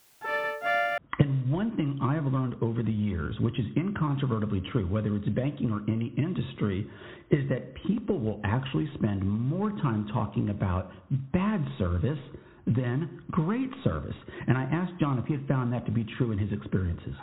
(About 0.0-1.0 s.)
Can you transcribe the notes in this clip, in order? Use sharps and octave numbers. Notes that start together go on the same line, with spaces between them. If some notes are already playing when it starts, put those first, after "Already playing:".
A4 D5
D5 F5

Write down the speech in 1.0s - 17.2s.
And one thing I have learned over the years, which is incontrovertibly true, whether it's banking or any industry, is that people will actually spend more time talking about bad service than great service. And I asked John if he had found that to be true in his experiences.